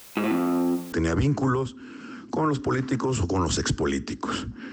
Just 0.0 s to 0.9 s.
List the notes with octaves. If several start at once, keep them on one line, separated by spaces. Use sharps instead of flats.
G#2
A2
F2